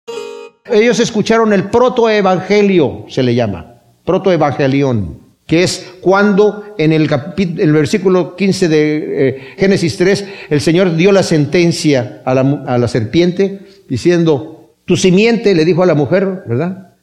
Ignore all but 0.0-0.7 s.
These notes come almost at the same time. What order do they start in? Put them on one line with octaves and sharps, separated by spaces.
A#3 C#4 G#4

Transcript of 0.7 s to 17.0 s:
Ellos escucharon el protoevangelio, se le llama, protoevangelión que es cuando en el, el versículo 15 de eh, Génesis 3 el Señor dio la sentencia a la, serpiente diciendo, tu simiente, le dijo a la mujer, ¿verdad?